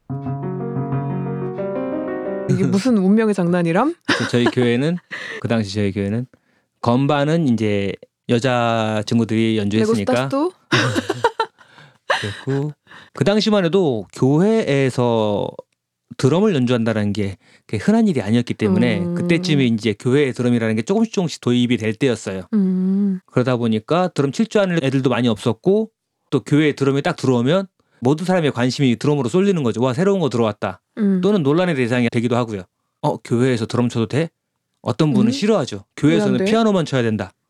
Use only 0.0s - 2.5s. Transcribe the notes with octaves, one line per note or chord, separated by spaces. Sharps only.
C#3
C#3
F#3
A#3
C#3
C#3
F#3
A#3
F#4
G3
C4
D#4
F#4
G3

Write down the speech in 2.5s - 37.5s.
이게 무슨 운명의 장난이람? 저희 교회는 그 당시 저희 교회는 건반은 이제 여자 친구들이 연주했으니까 그랬고 그 당시만 해도 교회에서 드럼을 연주한다는 게 흔한 일이 아니었기 때문에 음. 그때쯤에 이제 교회에 드럼이라는 게 조금씩 조금씩 도입이 될 때였어요. 음, 그러다 보니까 드럼 칠 줄 아는 애들도 많이 없었고 또 교회에 드럼이 딱 들어오면 모든 사람의 관심이 드럼으로 쏠리는 거죠. 와 새로운 거 들어왔다. 음. 또는 논란의 대상이 되기도 하고요. 어 교회에서 드럼 쳐도 돼? 어떤 분은 음? 싫어하죠. 왜 교회에서는 안 돼? 피아노만 쳐야 된다.